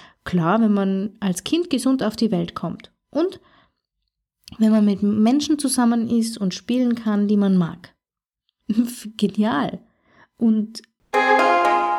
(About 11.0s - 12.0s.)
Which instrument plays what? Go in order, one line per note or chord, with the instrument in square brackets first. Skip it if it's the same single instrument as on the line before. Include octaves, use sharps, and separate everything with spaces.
[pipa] C4 [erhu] G#4
[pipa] F4
G#3